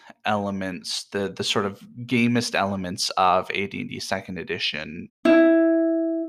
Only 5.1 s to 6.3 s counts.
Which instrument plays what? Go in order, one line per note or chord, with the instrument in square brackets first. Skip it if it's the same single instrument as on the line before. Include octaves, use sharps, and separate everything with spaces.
[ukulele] E4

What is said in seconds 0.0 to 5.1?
elements, the the sort of gamist elements of AD&D Second Edition,